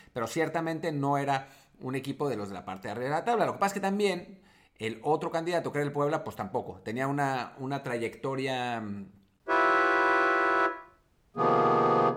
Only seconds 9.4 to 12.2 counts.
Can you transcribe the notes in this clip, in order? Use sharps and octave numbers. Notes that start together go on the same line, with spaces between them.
E4 F4 G4 B4 C#5 E5
C3 D#3 F3 A#3 B3 G#4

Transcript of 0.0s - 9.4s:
pero ciertamente no era un equipo de los de la parte de arriba de la tabla. Lo que pasa es que también el otro candidato, que era el Puebla, pues tampoco. Tenía una, una trayectoria,